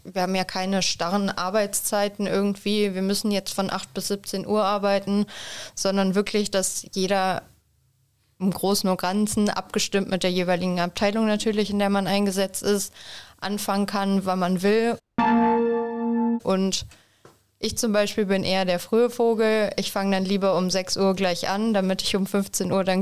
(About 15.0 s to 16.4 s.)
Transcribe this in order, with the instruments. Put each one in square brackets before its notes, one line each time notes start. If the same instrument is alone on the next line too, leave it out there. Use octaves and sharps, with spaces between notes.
[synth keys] A#3 A5